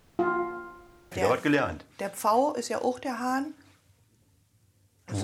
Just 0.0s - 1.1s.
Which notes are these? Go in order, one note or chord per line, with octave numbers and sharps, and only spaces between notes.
F4